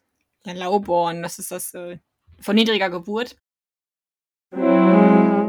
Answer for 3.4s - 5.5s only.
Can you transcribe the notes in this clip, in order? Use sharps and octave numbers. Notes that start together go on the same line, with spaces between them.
F#3 C4 E4
G#3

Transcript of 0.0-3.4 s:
ja, lauborn, das ist das äh, von niedriger Geburt.